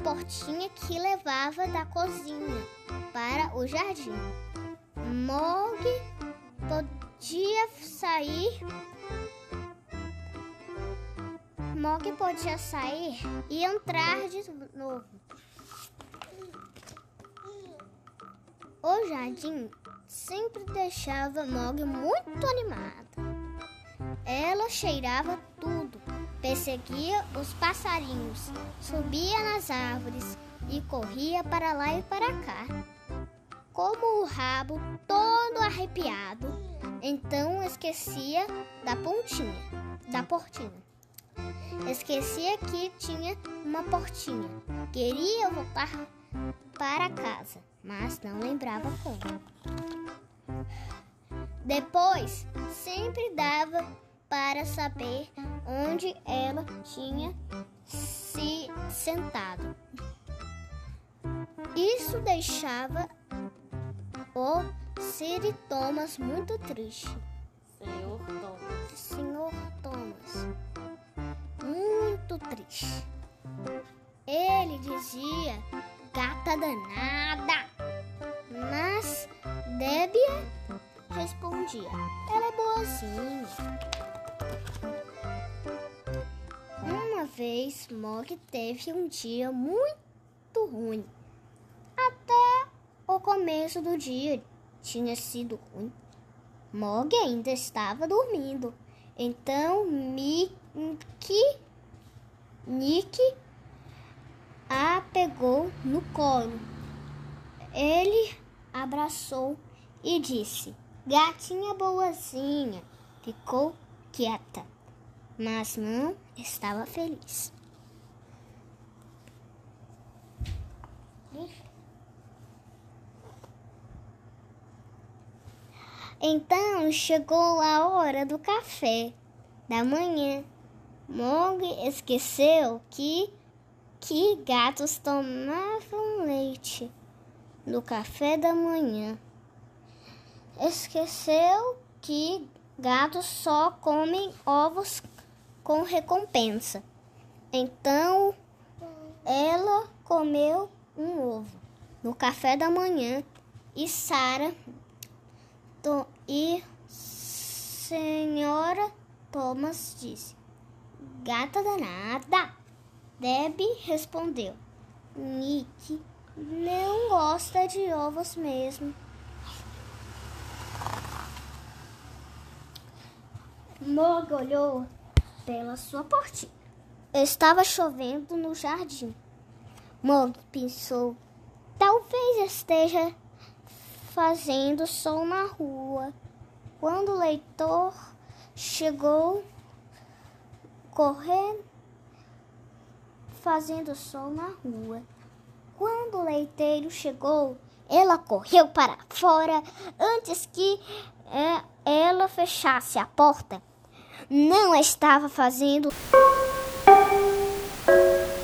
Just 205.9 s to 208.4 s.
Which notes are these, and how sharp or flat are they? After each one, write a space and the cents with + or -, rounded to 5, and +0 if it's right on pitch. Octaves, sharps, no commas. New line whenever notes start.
C5 +20 C#6 -25
G4 +35 G5 +0
F#4 -40 C#5 -10 E5 -20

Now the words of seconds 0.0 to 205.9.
portinha que levava da cozinha para o jardim. Mog podia sair. Mog podia sair e entrar de novo. O jardim sempre deixava Mog muito animada. Ela cheirava tudo perseguia os passarinhos, subia nas árvores e corria para lá e para cá. Como o rabo todo arrepiado, então esquecia da pontinha, da portinha. Esquecia que tinha uma portinha. Queria voltar para casa, mas não lembrava como. Depois, sempre dava para saber onde ela tinha se sentado. Isso deixava o Sir Thomas muito triste. Senhor Thomas. Senhor Thomas, muito triste. Ele dizia, gata danada. Mas Débia respondia, ela é boazinha. Uma vez, Mog teve um dia muito ruim. Começo do dia tinha sido ruim. Mog ainda estava dormindo. Então, Mickey, Nick a pegou no colo. Ele abraçou e disse: Gatinha boazinha. Ficou quieta mas não estava feliz. Então chegou a hora do café da manhã. Mog esqueceu que que gatos tomavam leite no café da manhã. Esqueceu que gatos só comem ovos com recompensa. Então ela comeu um ovo no café da manhã e Sara e senhora Thomas disse: Gata danada. Debbie respondeu: Nick não gosta de ovos mesmo. Mog olhou pela sua portinha. Estava chovendo no jardim. Mog pensou: talvez esteja fazendo sol na rua. Quando o leitor chegou correndo, fazendo sol na rua. Quando o leiteiro chegou, ela correu para fora antes que é, ela fechasse a porta. Não estava fazendo